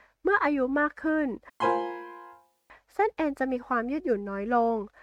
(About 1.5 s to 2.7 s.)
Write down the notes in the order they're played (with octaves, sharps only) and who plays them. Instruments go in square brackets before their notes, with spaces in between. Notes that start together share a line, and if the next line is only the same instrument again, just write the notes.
[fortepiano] F4 A#4 C5 G#5 B5 C6